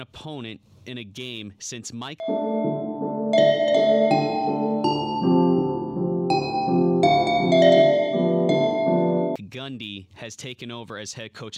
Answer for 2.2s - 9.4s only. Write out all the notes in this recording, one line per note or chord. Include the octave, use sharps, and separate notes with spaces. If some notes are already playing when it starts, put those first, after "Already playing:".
Already playing: E5
A3 D4
D3
A3 D4
E5
D3 D5
D5
A3 D4 E5
D3 G5
A3 D4
D2 A5
C3 F3 C4 G4
D2
C3 F3 C4 G4
D2 G5
C3 F3 C4 G4
D2 F5
F5
C3 F3 C4 G4
E5
D5
D3 E5
F3 B3 D4 G4
D3 E5
F3 B3 D4 G4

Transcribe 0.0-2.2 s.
opponent in a game since Mike